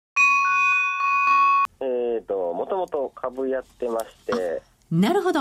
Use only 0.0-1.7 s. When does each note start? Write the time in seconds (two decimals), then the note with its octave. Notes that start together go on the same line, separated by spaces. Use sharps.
0.16 C#6 D#7
0.45 F#6
0.72 C#6
1.00 C#6
1.27 C#6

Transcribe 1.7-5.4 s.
えっ、ー、と、もともと株やってまして。なるほど。